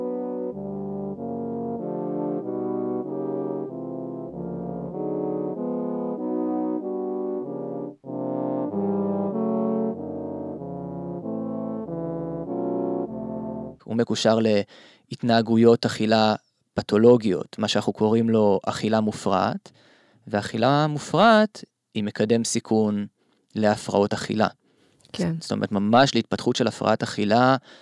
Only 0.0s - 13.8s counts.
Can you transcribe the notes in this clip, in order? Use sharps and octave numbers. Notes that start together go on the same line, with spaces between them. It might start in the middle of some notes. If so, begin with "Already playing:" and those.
Already playing: F#3 B3 D4 F#4 B4
D2 D3 G3
F#2 C#3 F3 A#3
D3 F3 A3 D4 G4
B2 G3 B3 D#4 F#4
C#3 F#3 A#3 D#4 G4
C3 E3 G#3 C4 F4
D2 C#3 F3 A#3
D3 F#3 B3 D#4 G#4
F3 G#3 B3
F#3 B3 D#4 F#4
G3 B3 D4 F#4
C#3 F3 A#3 D4 G4
C3 F3 A#3 D4
G#2 E3 G3
C#3 F#3 A3
F#2 D3 F#3 A#3 D#4
E2 C#3 F3
A2 E3 A3 C4
D2 C#3 E3
B2 F#3 A3 C#4 F4
D2 C3 F3 A3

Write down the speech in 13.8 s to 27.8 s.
הוא מקושר להתנהגויות אכילה פתולוגיות, מה שאנחנו קוראים לו אכילה מופרעת, ואכילה מופרעת היא מקדם סיכון להפרעות אכילה. כן. זאת אומרת, ממש להתפתחות של הפרעת אכילה